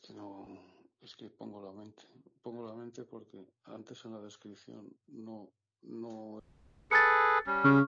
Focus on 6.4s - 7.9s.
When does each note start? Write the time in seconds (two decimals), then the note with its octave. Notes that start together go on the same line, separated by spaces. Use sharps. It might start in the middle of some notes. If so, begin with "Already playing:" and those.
6.91 G#4 A4 B4 A6 C#7
7.47 G3 C#4
7.64 C#3 C#6 F6